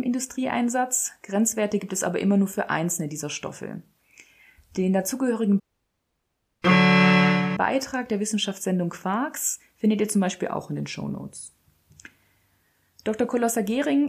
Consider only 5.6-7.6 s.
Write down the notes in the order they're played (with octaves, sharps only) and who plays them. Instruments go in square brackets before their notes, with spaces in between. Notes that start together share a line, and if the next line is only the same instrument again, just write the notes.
[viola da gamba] D3 F#3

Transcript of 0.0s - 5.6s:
Industrieeinsatz, Grenzwerte gibt es aber immer nur für einzelne dieser Stoffe. Den dazugehörigen